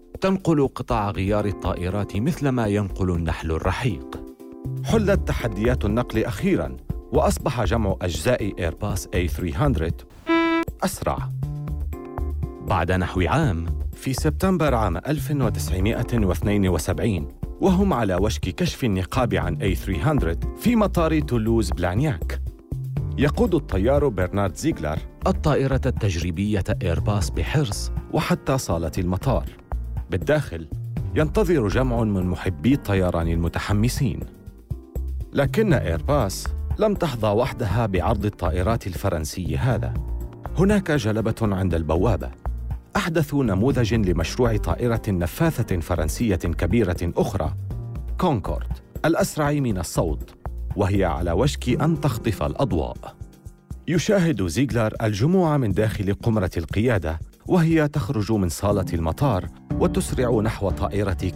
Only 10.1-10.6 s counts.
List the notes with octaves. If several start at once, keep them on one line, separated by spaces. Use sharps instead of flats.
E4